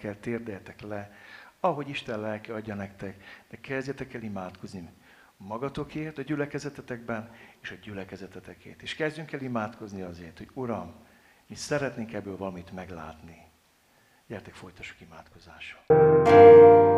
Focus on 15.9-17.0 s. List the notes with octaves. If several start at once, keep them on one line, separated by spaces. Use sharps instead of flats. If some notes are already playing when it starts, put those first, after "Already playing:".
Already playing: F2 C3 D#3 C4 G4
G2 F3 A#3